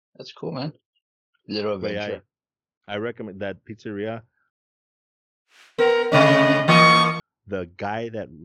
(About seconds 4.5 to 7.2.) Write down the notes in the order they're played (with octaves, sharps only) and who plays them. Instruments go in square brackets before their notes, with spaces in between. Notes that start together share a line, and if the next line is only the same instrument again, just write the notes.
[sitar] B3 [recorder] A#4
[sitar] C3 A3 C#4 [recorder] D#5
[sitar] E3 A#3 D#5 [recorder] C#6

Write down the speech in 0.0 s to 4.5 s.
That's cool, man. Little adventure. I recommend that pizzeria.